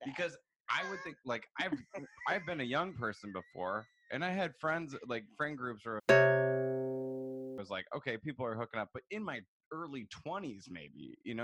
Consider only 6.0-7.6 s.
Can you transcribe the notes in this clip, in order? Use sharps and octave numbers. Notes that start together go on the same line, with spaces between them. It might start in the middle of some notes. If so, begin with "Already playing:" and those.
C3 C#5